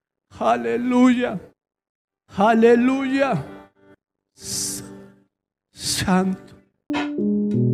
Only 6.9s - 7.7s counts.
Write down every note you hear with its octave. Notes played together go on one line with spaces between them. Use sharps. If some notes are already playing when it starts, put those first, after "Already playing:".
Already playing: D4
G#3
B2